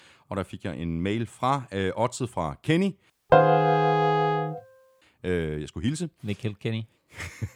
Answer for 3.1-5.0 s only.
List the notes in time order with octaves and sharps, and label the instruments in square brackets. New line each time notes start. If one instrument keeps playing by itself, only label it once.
[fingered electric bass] D#3 [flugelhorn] G#4 [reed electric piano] B4 F5 F#5 [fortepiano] C5